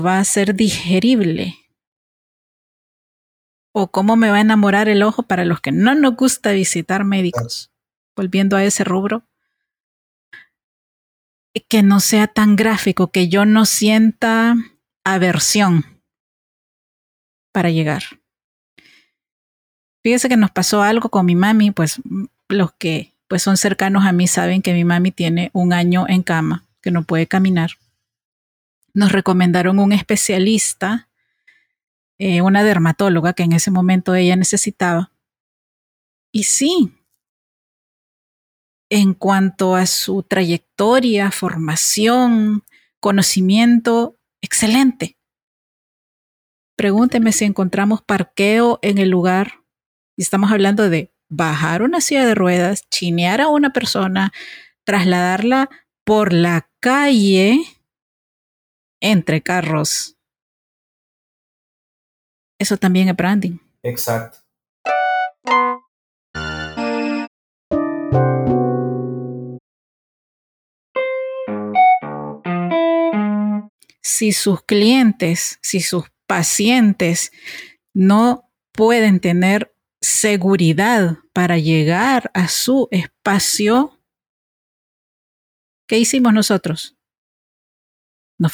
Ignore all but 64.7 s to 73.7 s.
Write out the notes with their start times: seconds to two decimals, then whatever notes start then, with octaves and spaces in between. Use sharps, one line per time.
64.86 D5 E5 F#5
65.47 B3 A#5 C6
66.34 D#2 F6 F#6 A6
66.77 A#3 D4 D#7 E7
67.71 D4 E4 D5 D#5
68.12 C3 G4 A4 C5 F#5
68.47 B3 F#4
70.96 C5
71.48 G#2
71.75 F#5
72.03 D2
72.46 F3
72.71 E4
73.13 G#3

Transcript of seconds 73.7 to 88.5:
Si sus clientes, si sus pacientes no pueden tener seguridad para llegar a su espacio, ¿qué hicimos nosotros? Nos